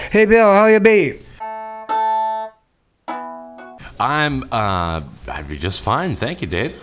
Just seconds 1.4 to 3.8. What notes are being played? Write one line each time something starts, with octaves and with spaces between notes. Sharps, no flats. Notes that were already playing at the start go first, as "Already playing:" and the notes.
Already playing: A3
A3 A4
E3 B3 E4
F#4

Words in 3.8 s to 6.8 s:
I'm, uh, I'd be just fine. Thank you, Dave.